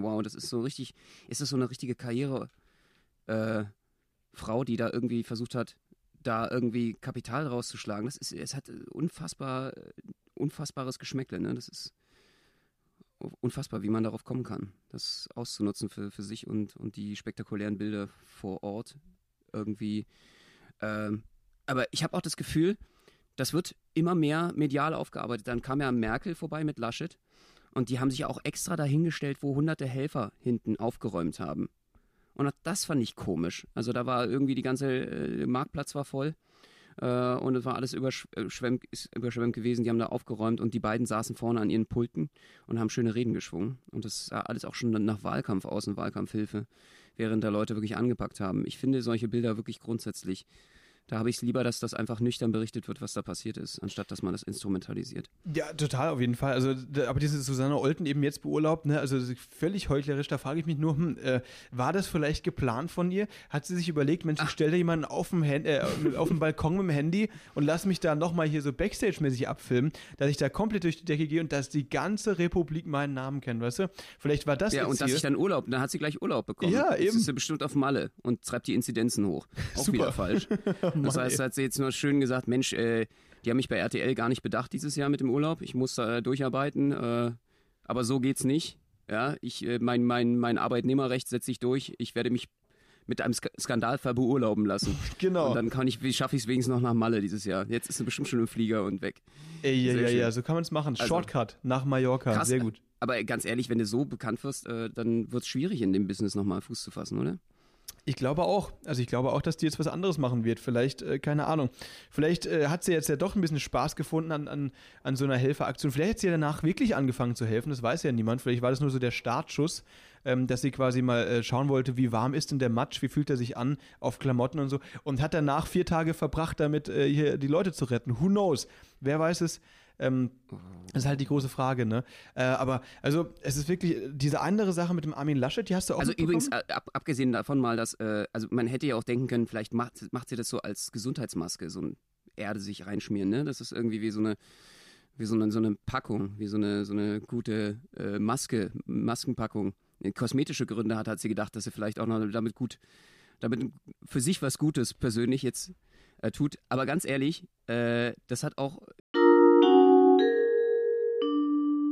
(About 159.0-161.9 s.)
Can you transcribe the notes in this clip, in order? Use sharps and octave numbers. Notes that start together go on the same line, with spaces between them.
D4 F4 A#4 A#5 D#6 E6
C#4 D#4 F#4 F#5 G#5
G#4 A#4
D4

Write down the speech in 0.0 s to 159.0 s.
Wow, das ist so richtig, ist das so eine richtige Karriere, äh, Frau, die da irgendwie versucht hat, da irgendwie Kapital rauszuschlagen. Das ist, es hat unfassbar, äh, unfassbares Geschmäckle, ne? Das ist unfassbar, wie man darauf kommen kann, das auszunutzen für, für sich und, und die spektakulären Bilder vor Ort irgendwie. Ähm, aber ich habe auch das Gefühl, das wird immer mehr medial aufgearbeitet. Dann kam ja Merkel vorbei mit Laschet und die haben sich auch extra dahingestellt, wo hunderte Helfer hinten aufgeräumt haben. Und das fand ich komisch. Also da war irgendwie die ganze äh, Marktplatz war voll Äh, und es war alles überschwemmt, ist überschwemmt gewesen. Die haben da aufgeräumt und die beiden saßen vorne an ihren Pulten und haben schöne Reden geschwungen. Und das sah alles auch schon nach Wahlkampf aus und Wahlkampfhilfe, während da Leute wirklich angepackt haben. Ich finde solche Bilder wirklich grundsätzlich da habe ich es lieber, dass das einfach nüchtern berichtet wird, was da passiert ist, anstatt dass man das instrumentalisiert. Ja, total, auf jeden Fall. Also, aber diese Susanne Olten eben jetzt beurlaubt, ne, also völlig heuchlerisch, da frage ich mich nur, hm, äh, war das vielleicht geplant von ihr? Hat sie sich überlegt, Mensch, ich stelle jemanden auf dem, Hand, äh, auf dem Balkon mit dem Handy und lass mich da nochmal hier so Backstage-mäßig abfilmen, dass ich da komplett durch die Decke gehe und dass die ganze Republik meinen Namen kennt, weißt du? Vielleicht war das Ja, und dass ich dann Urlaub, dann hat sie gleich Urlaub bekommen. Ja, eben. Das ist ja bestimmt auf Malle und treibt die Inzidenzen hoch. Auch Super. wieder falsch. Das heißt, hat sie jetzt nur schön gesagt, Mensch, äh, die haben mich bei RTL gar nicht bedacht dieses Jahr mit dem Urlaub. Ich muss da äh, durcharbeiten, äh, aber so geht's nicht. Ja, ich, äh, mein, mein, mein Arbeitnehmerrecht setze ich durch. Ich werde mich mit einem Sk Skandalfall beurlauben lassen. Genau. Und dann kann ich, wie schaffe ich es wenigstens noch nach Malle dieses Jahr. Jetzt ist er bestimmt schon im Flieger und weg. Ey, ja, ja, ja, so kann man es machen. Also, Shortcut nach Mallorca, krass, sehr gut. Aber ganz ehrlich, wenn du so bekannt wirst, äh, dann wird es schwierig, in dem Business nochmal Fuß zu fassen, oder? Ich glaube auch. Also ich glaube auch, dass die jetzt was anderes machen wird. Vielleicht, äh, keine Ahnung. Vielleicht äh, hat sie jetzt ja doch ein bisschen Spaß gefunden an, an, an so einer Helferaktion. Vielleicht hat sie ja danach wirklich angefangen zu helfen. Das weiß ja niemand. Vielleicht war das nur so der Startschuss, ähm, dass sie quasi mal äh, schauen wollte, wie warm ist denn der Matsch, wie fühlt er sich an auf Klamotten und so. Und hat danach vier Tage verbracht, damit äh, hier die Leute zu retten. Who knows? Wer weiß es? Ähm, das ist halt die große Frage, ne? Äh, aber also es ist wirklich diese andere Sache mit dem Armin Laschet, die hast du auch. Also übrigens äh, ab, abgesehen davon mal, dass äh, also man hätte ja auch denken können, vielleicht macht macht sie das so als Gesundheitsmaske, so ein Erde sich reinschmieren, ne? Das ist irgendwie wie so eine wie so eine, so eine Packung, wie so eine so eine gute äh, Maske, Maskenpackung. Kosmetische Gründe hat, hat sie gedacht, dass sie vielleicht auch noch damit gut, damit für sich was Gutes persönlich jetzt äh, tut. Aber ganz ehrlich, äh, das hat auch,